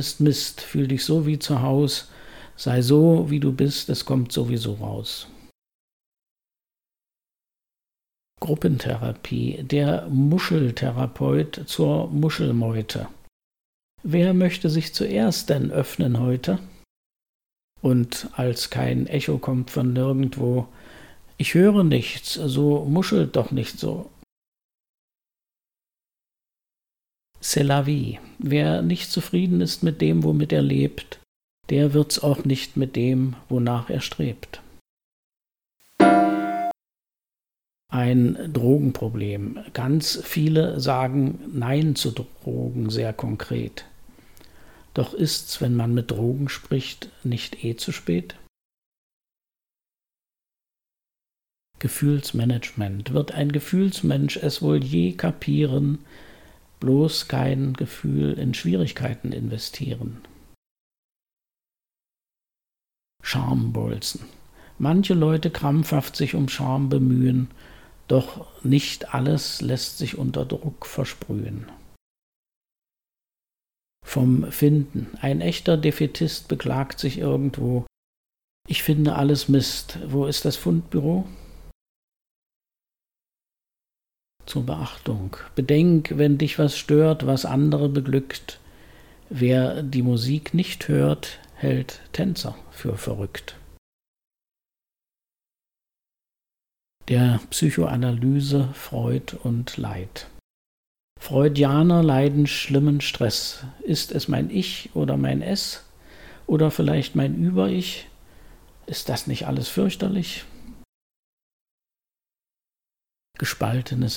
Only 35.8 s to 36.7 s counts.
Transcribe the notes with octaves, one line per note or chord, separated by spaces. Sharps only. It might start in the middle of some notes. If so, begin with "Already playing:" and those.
E3 G3 D#4 F5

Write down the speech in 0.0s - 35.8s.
ist Mist, fühl dich so wie zu Haus, Sei so, wie du bist, es kommt sowieso raus. Gruppentherapie, der Muscheltherapeut zur Muschelmeute. Wer möchte sich zuerst denn öffnen heute? Und als kein Echo kommt von nirgendwo, ich höre nichts, so muschelt doch nicht so. C'est la vie. Wer nicht zufrieden ist mit dem, womit er lebt, der wird's auch nicht mit dem, wonach er strebt.